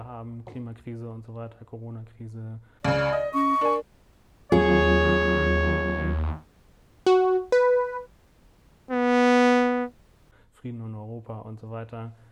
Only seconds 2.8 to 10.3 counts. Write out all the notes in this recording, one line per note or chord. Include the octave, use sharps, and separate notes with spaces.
C#2 C#3 D5
D#5
C#4 C#6
D4 A#4 G#5
D#2 F#3 C4 F4 G#4 C#5
F#4
B4
B3